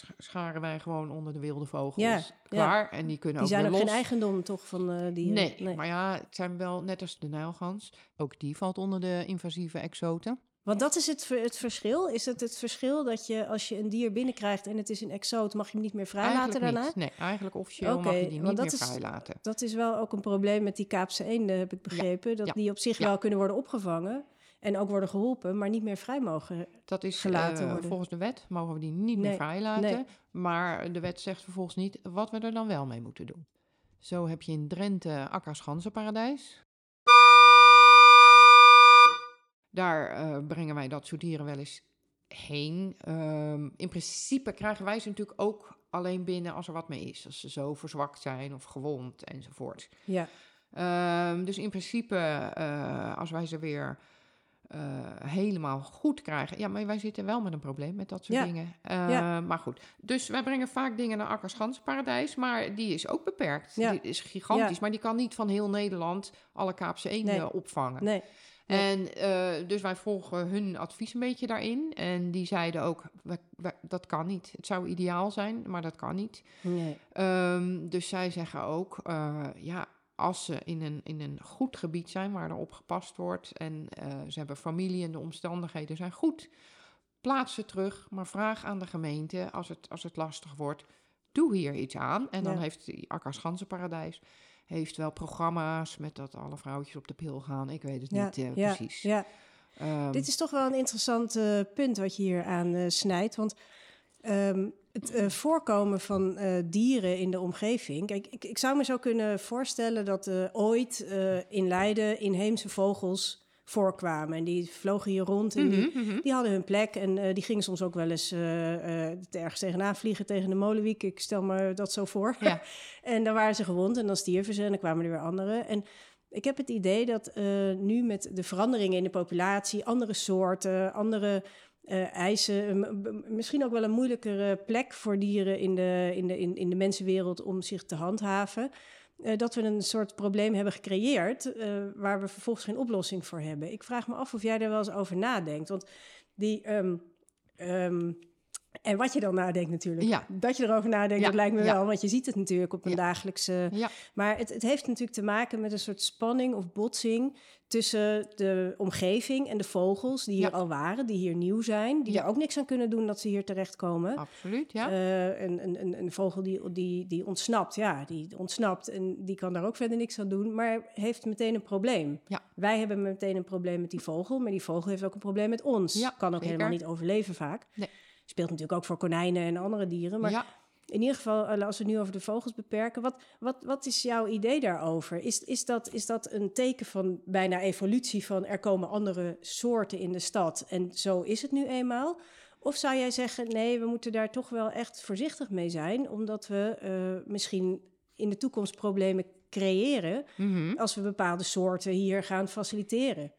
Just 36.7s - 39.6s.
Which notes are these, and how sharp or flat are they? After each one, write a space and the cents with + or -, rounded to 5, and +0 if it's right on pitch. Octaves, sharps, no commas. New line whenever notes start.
B4 -20 D6 +40